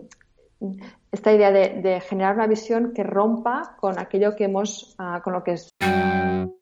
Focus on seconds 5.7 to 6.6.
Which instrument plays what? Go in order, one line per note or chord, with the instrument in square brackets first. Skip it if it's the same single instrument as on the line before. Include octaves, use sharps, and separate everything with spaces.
[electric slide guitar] F#2 [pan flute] G3 [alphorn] F#4 [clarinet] G5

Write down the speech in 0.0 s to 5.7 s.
esta idea de, generar una visión que rompa con aquello que hemos, ah, con lo que